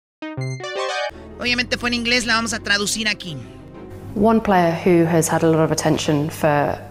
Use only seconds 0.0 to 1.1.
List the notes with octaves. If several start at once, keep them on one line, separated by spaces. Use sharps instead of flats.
D#4
C3 C7
F#4 D5
G4 C5 D#5 A5 C6 C#6
D5 D#5 F#5 G#5 G6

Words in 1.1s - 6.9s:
Obviamente fue en inglés, la vamos a traducir aquí. One player who has had a lot of attention for